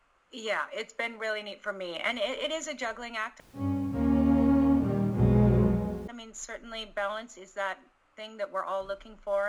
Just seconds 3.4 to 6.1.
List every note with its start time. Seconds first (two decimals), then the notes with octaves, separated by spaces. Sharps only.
3.54 G2 C#4
3.93 D#2 A#3 C#4
4.82 A#2 D#3 G3
5.15 B1 F2 B2 F#3 G#3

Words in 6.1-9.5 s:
I mean, certainly balance is that thing that we're all looking for.